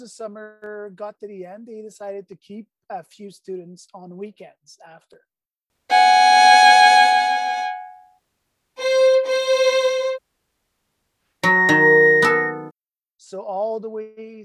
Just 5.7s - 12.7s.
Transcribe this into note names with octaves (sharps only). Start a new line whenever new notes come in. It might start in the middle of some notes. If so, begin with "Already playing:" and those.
F#5 G#5
C5
C5
F#3 A#6
D#3
B3 A4